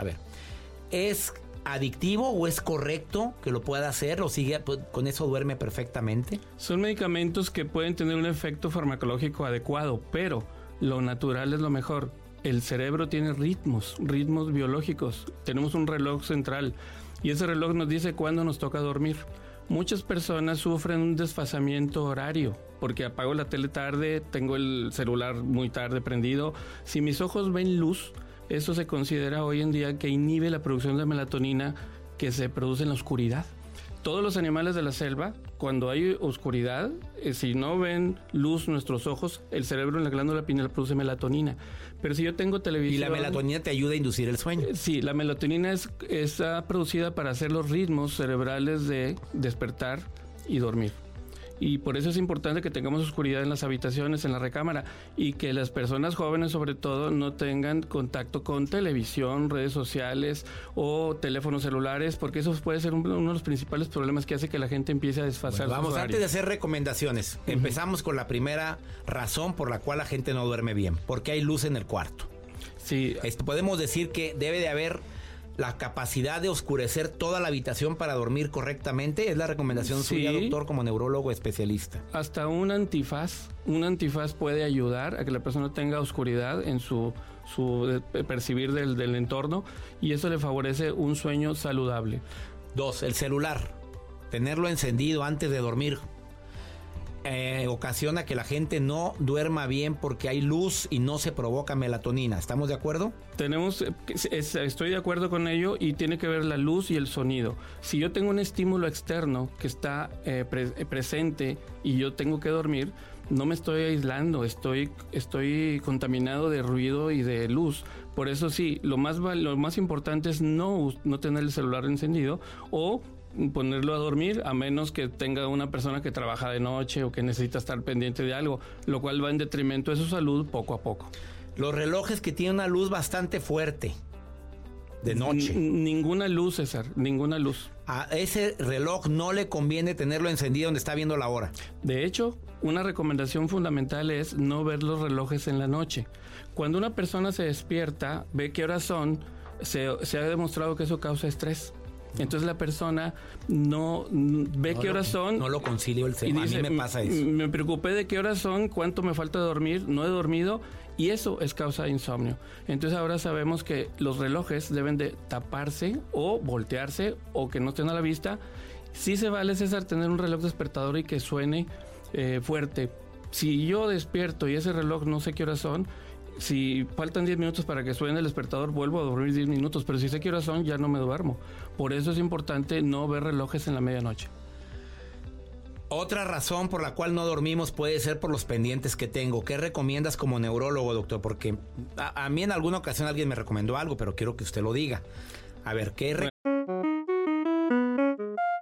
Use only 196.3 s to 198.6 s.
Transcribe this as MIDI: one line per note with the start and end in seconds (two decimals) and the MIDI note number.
196.45 196.61 61
196.68 196.79 54
196.83 197.00 63
197.08 197.25 66
197.26 197.43 63
197.45 197.69 64
197.70 197.93 59
197.98 198.11 61
198.19 198.35 56
198.37 198.56 77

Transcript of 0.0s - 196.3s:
A ver, ¿es adictivo o es correcto que lo pueda hacer o sigue pues, con eso duerme perfectamente? Son medicamentos que pueden tener un efecto farmacológico adecuado, pero lo natural es lo mejor. El cerebro tiene ritmos, ritmos biológicos. Tenemos un reloj central y ese reloj nos dice cuándo nos toca dormir. Muchas personas sufren un desfasamiento horario porque apago la tele tarde, tengo el celular muy tarde prendido. Si mis ojos ven luz, eso se considera hoy en día que inhibe la producción de melatonina que se produce en la oscuridad. Todos los animales de la selva, cuando hay oscuridad, eh, si no ven luz nuestros ojos, el cerebro en la glándula pineal produce melatonina. Pero si yo tengo Y televisión... la melatonina te ayuda a inducir el sueño. Eh, Sí, la melatonina es, está producida para hacer los ritmos cerebrales de despertar y dormir. Y por eso es importante que tengamos oscuridad en las habitaciones, en la recámara, y que las personas jóvenes sobre todo no tengan contacto con televisión, redes sociales o teléfonos celulares, porque eso puede ser un- uno de los principales problemas que hace que la gente empiece a desfasar Bueno, vamos, antes de hacer recomendaciones, empezamos con la primera razón por la cual la gente no duerme bien, porque hay luz en el cuarto. Sí, Este, podemos decir que debe de haber la capacidad de oscurecer toda la habitación para dormir correctamente. Es la recomendación Sí. suya, doctor, como neurólogo especialista. Hasta un antifaz, un antifaz puede ayudar a que la persona tenga oscuridad en su, su eh, percibir del, del entorno y eso le favorece un sueño saludable. Dos, el celular. Tenerlo encendido antes de dormir. Eh, ocasiona que la gente no duerma bien porque hay luz y no se provoca melatonina. ¿Estamos de acuerdo? Tenemos, eh, es- estoy de acuerdo con ello y tiene que ver la luz y el sonido. Si yo tengo un estímulo externo que está eh, pre- presente y yo tengo que dormir, no me estoy aislando, estoy, estoy contaminado de ruido y de luz. Por eso sí, lo más, lo más importante es no, no tener el celular encendido o ponerlo a dormir a menos que tenga una persona que trabaja de noche o que necesita estar pendiente de algo, lo cual va en detrimento de su salud poco a poco. Los relojes que tienen una luz bastante fuerte de noche. N- ninguna luz, César, ninguna luz. A ese reloj no le conviene tenerlo encendido donde está viendo la hora. De hecho, una recomendación fundamental es no ver los relojes en la noche. Cuando una persona se despierta, ve qué horas son, se, se ha demostrado que eso causa estrés. Entonces la persona no ve No qué horas son. No lo concilio el y tema. A mí me pasa eso. "M- Me preocupé de qué horas son, cuánto me falta dormir, no he dormido y eso es causa de insomnio. Entonces ahora sabemos que los relojes deben de taparse o voltearse o que no estén a la vista. Sí se vale, César, tener un reloj despertador y que suene eh, fuerte. Si yo despierto y ese reloj no sé qué horas son, si faltan 10 minutos para que suene el despertador, vuelvo a dormir 10 minutos, pero si sé qué horas son, ya no me duermo. Por eso es importante no ver relojes en la medianoche. Otra razón por la cual no dormimos puede ser por los pendientes que tengo. ¿Qué recomiendas como neurólogo, doctor? Porque a, a mí en alguna ocasión alguien me recomendó algo, pero quiero que usted lo diga. A ver, ¿qué Bueno.